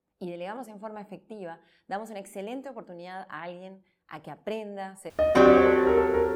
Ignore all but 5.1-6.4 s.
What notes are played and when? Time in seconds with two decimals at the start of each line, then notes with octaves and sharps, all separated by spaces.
5.19 D#5
5.35 F#3 C4 G4 D5
5.46 D5
5.56 C5
5.65 A4
5.87 A#4
5.97 A4
6.14 A#4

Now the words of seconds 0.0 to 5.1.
y delegamos en forma efectiva, damos una excelente oportunidad a alguien a que aprenda, se